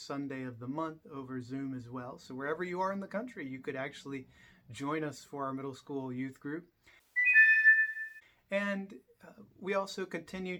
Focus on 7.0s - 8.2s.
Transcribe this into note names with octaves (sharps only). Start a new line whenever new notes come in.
B6
D#7
A6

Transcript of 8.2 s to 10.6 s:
And uh, we also continue